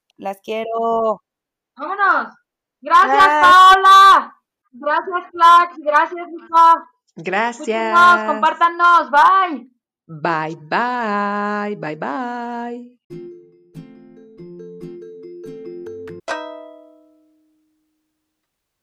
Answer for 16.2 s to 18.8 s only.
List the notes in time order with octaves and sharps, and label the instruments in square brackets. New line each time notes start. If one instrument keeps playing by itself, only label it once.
[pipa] D#4 B4 E5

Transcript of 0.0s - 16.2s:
Las quiero. Vámonos. Gracias, Paola. Gracias, Flax. Gracias, Nico. Gracias. compártanos. Bye. Bye, bye. Bye, bye.